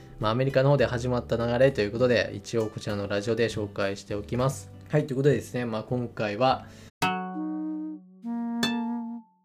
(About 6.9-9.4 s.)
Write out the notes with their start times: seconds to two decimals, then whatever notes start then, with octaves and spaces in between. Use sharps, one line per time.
7.02 F#3
7.34 D#4
8.23 A#3
8.63 A5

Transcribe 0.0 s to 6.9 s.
まあ、アメリカの方で始まった流れということで、一応こちらのラジオで紹介しておきます。はい、ということでですね、まあ、今回は、